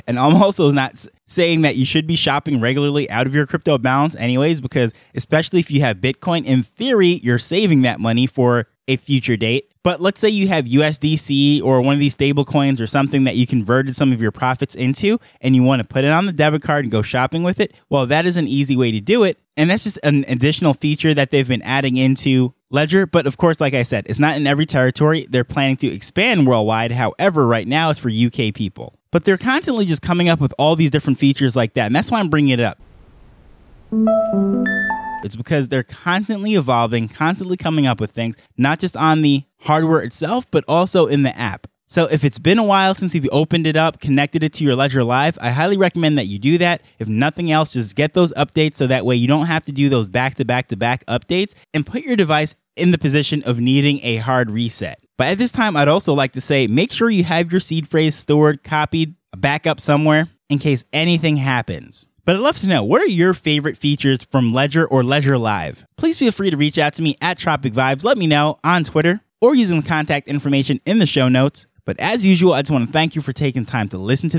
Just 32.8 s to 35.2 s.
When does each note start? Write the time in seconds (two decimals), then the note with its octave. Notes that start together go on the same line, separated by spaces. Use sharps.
33.92 A3
34.07 E5
34.33 G3
34.53 B3
34.66 A6
34.90 A5